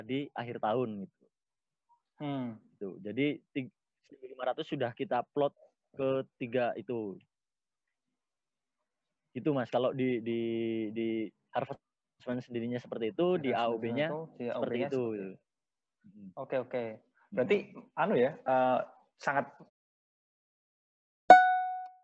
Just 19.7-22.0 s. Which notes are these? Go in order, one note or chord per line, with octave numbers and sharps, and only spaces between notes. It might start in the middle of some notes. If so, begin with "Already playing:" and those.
F#5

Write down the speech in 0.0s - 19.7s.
di akhir tahun gitu. Hmm. Gitu. Jadi 1.500 sudah kita plot ke tiga itu. Itu Mas, kalau di di di sendirinya seperti itu, di AOB-nya seperti itu. Hmm. Oke, oke. Berarti hmm. anu ya, uh, sangat